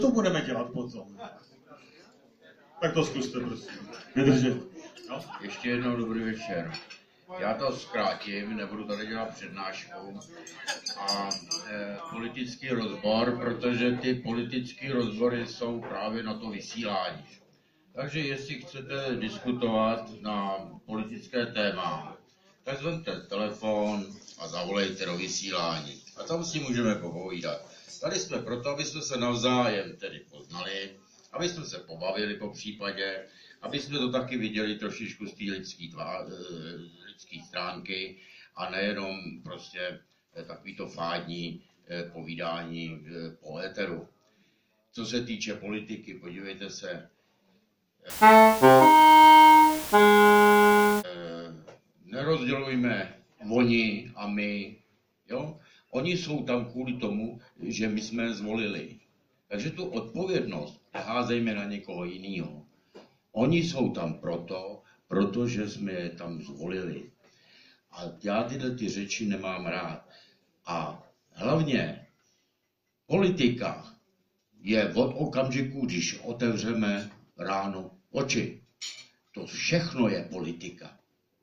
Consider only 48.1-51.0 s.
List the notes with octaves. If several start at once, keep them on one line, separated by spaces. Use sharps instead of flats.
A3
C3
D#4
G#3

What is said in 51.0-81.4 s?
nerozdělujme oni a my. Jo? Oni jsou tam kvůli tomu, že my jsme je zvolili. Takže tu odpovědnost neházejme na někoho jiného. Oni jsou tam proto, protože jsme je tam zvolili. A já tyhle ty řeči nemám rád. A hlavně politika je od okamžiku, když otevřeme ráno oči. To všechno je politika.